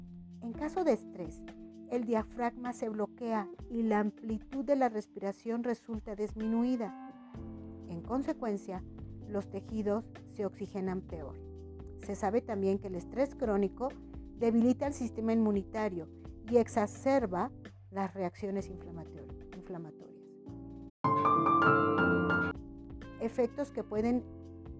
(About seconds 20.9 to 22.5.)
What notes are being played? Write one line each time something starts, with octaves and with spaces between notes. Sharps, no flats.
G1 C6
D6
E3
D6
F6
G1 E6
F2 F6
F6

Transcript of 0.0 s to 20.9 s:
En caso de estrés, el diafragma se bloquea y la amplitud de la respiración resulta disminuida. En consecuencia, los tejidos se oxigenan peor. Se sabe también que el estrés crónico debilita el sistema inmunitario y exacerba las reacciones inflamatorias.